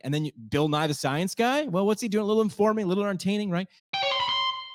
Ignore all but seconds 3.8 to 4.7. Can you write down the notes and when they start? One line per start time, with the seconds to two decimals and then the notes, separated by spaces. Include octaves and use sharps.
3.94 G5
4.03 C#5
4.11 C6
4.20 B5
4.29 C6